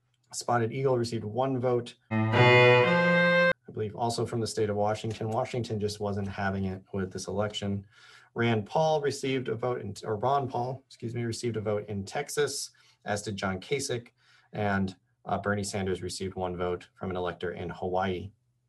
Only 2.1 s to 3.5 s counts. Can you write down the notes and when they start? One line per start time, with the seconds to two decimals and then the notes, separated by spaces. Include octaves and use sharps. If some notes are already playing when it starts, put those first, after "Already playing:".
Already playing: A2
2.33 B2 B4
2.85 F3 C5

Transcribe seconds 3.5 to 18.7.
I believe, also from the state of Washington. Washington just wasn't having it with this election. Rand Paul received a vote, in, or Ron Paul, excuse me, received a vote in Texas, as did John Kasich, and uh, Bernie Sanders received one vote from an elector in Hawaii.